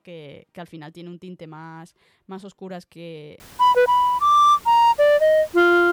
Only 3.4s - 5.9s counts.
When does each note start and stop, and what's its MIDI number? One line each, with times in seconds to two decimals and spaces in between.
3.60 3.74 83
3.76 3.85 71
3.87 4.18 83
4.21 4.54 86
4.66 4.91 82
4.99 5.19 74
5.20 5.41 75
5.54 5.90 65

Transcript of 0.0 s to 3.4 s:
Que, que al final tiene un tinte más, más oscuras que.